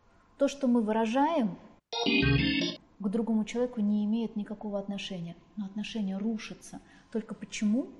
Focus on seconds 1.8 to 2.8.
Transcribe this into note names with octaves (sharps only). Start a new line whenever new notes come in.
A#4 F5 G#5 A#5
G#3 A#3 B3 C#4 D4 G4
C#2 C3 D#3 C#4 G#4
F3 A3 C#4 D#4
D4 F4 C#5 D#5